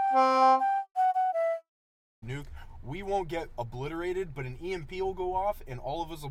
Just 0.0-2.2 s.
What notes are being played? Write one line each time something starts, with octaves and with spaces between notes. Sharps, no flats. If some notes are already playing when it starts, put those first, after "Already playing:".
Already playing: G5
C4
G5
G5
F#5
F#5
E5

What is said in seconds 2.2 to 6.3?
nuke, we won't get obliterated, but an EMP will go off and all of us will